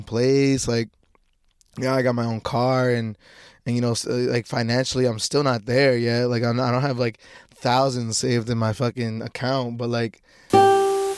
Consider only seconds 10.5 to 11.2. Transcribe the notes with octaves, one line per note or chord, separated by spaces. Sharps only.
G4